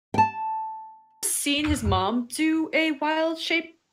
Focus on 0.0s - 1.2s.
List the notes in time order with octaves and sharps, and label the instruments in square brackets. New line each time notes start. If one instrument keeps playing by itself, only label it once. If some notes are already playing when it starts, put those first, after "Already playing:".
[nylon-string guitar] G5 A5